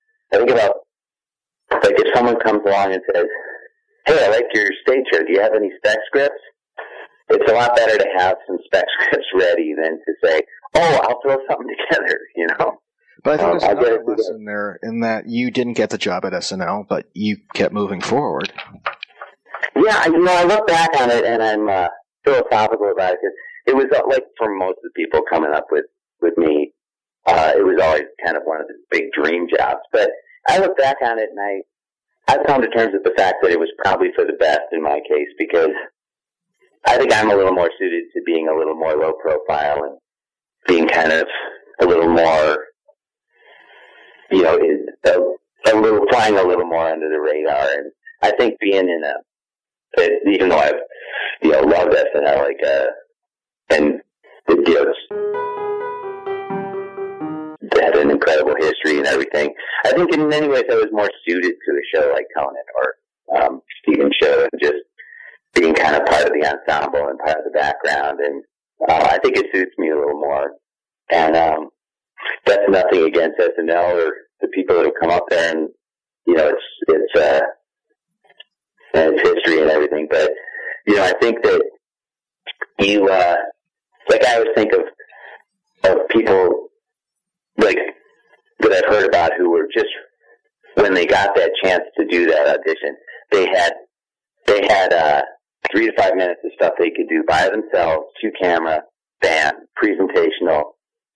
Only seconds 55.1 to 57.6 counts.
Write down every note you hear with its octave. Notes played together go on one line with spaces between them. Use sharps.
G#3
B4
G#4
B4
G4
G4
G3
G4
G4
D#3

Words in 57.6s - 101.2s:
had an incredible history and everything, I think in many ways I was more suited to a show like Conan or um Stephen show and just being kind of part of the ensemble and part of the background and uh, I think it suits me a little more. And um that's nothing against SNL or the people that have come up there and you know it's it's uh and its history and everything, but you know I think that you uh like I always think of of people like that I've heard about who were just when they got that chance to do that audition, they had they had uh three to five minutes of stuff they could do by themselves, two camera, band, presentational,